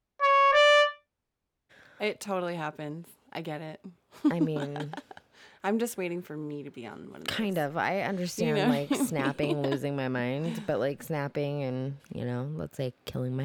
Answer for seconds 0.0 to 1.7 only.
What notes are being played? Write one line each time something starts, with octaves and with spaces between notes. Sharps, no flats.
C#5
D5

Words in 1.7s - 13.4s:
It totally happens. I get it. I mean, I'm just waiting for me to be on one of those. kind of. I understand know? like snapping, losing my mind, but like snapping and, you know, let's say killing my